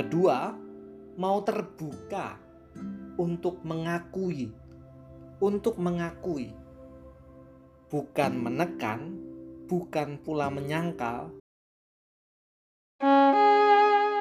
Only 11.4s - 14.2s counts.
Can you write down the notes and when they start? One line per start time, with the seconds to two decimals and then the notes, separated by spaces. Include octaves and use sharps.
13.03 C#4
13.37 G#4